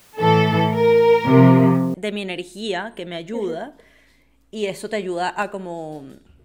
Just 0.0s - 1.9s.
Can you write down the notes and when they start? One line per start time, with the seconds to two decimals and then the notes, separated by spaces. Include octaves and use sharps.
0.19 A2 E3 A4
0.74 A#4
1.27 C3 F3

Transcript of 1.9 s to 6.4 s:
de mi energía que me ayuda y eso te ayuda a como,